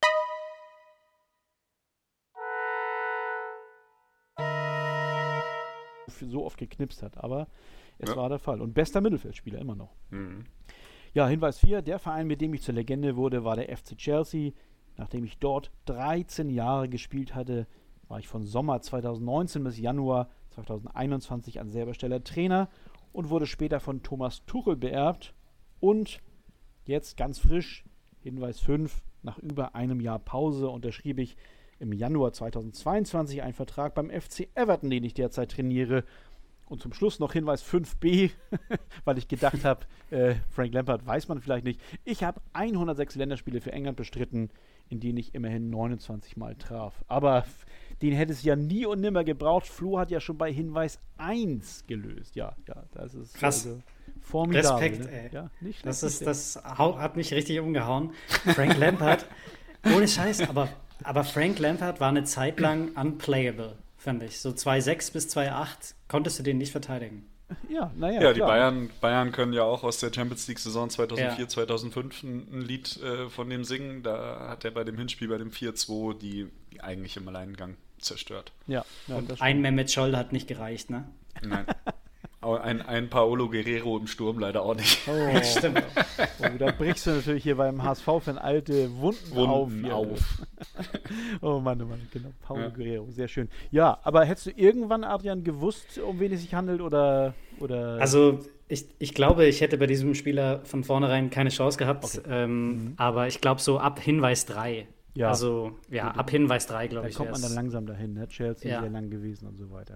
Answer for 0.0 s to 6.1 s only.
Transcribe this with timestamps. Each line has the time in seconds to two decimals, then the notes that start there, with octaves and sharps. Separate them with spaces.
0.03 D#5 B5
2.38 A4 B4 F#5 A#5
4.38 D3 A#4 D#5 E5 B5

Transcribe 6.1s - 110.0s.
so, so, oft geknipst hat. Aber es ja. war der Fall. Und bester Mittelfeldspieler immer noch. Mhm. Ja, Hinweis 4, der Verein, mit dem ich zur Legende wurde, war der FC Chelsea. Nachdem ich dort 13 Jahre gespielt hatte, war ich von Sommer 2019 bis Januar 2021 an selber Stelle Trainer und wurde später von Thomas Tuchel beerbt. Und jetzt ganz frisch, Hinweis 5, nach über einem Jahr Pause unterschrieb ich im Januar 2022 einen Vertrag beim FC Everton, den ich derzeit trainiere. Und zum Schluss noch Hinweis 5b, weil ich gedacht habe, äh, Frank Lampard weiß man vielleicht nicht. Ich habe 106 Länderspiele für England bestritten, in denen ich immerhin 29 Mal traf. Aber den hätte es ja nie und nimmer gebraucht. Flo hat ja schon bei Hinweis 1 gelöst. Ja, ja, das ist Krass. Also formidabel. Respekt, ne? ey. Ja, nicht Das, ist, das hat mich richtig umgehauen. Frank Lampard, ohne Scheiß, aber, aber Frank Lampard war eine Zeit lang unplayable, fand ich. So 2,6 bis 2,8 konntest du den nicht verteidigen. Ja, naja, Ja, die klar. Bayern, Bayern können ja auch aus der Champions League-Saison 2004, Ja. 2005 ein, Lied äh, von dem singen. Da hat er bei dem Hinspiel, bei dem 4-2, die eigentlich im Alleingang zerstört. Ja, ja das Ein Mehmet Scholl hat nicht gereicht, ne? Nein. Ein, ein Paolo Guerrero im Sturm leider auch nicht. Oh, Stimmt. oh, da brichst du natürlich hier beim HSV-Fan alte Wunden, auf. Wunden hier. auf. Oh Mann, oh Mann, genau. Paulo Ja. Guerrero, sehr schön. Ja, aber hättest du irgendwann, Adrian, gewusst, um wen es sich handelt oder. oder Also ich, ich glaube, ich hätte bei diesem Spieler von vornherein keine Chance gehabt. Okay. Ähm, Aber ich glaube so ab Hinweis 3. Ja. Also ja, ab Hinweis 3, glaube da ich. kommt man dann langsam dahin, ne? Chelsea Ja. sehr lang gewesen und so weiter.